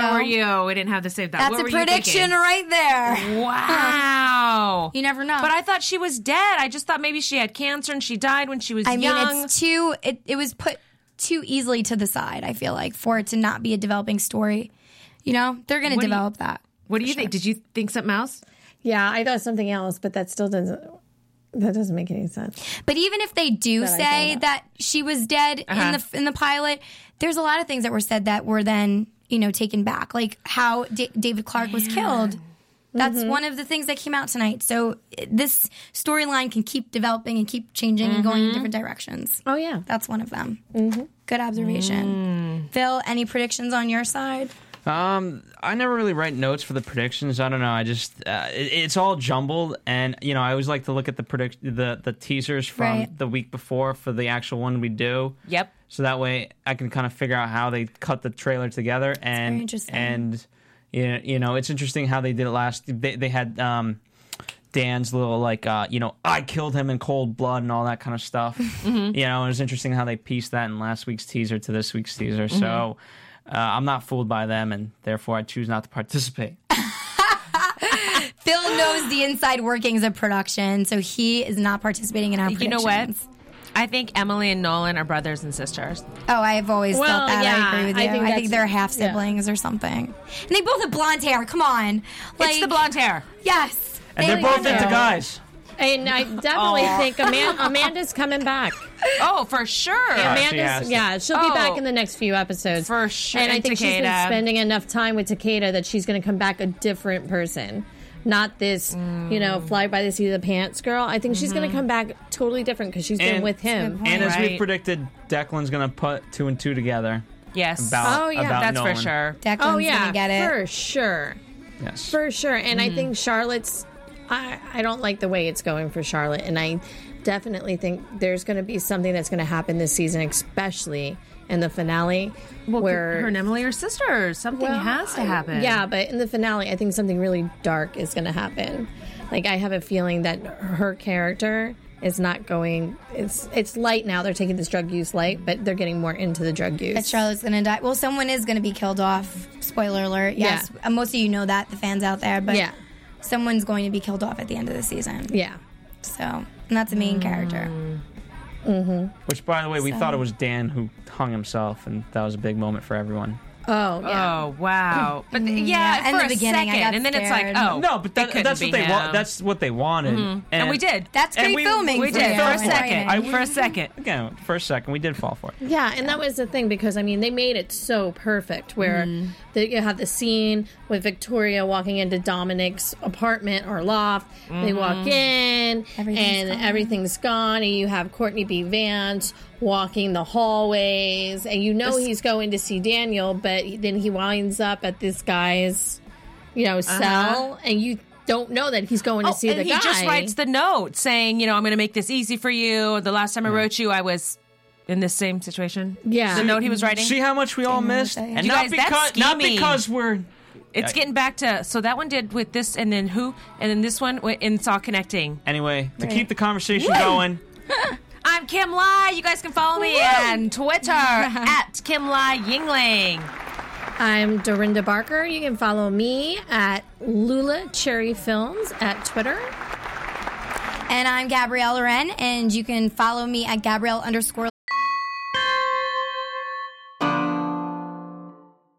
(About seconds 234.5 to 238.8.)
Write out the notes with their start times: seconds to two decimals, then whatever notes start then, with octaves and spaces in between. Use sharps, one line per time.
234.68 C#6 B6
235.34 C5 A6 G7
237.01 D3 F3 B3 D4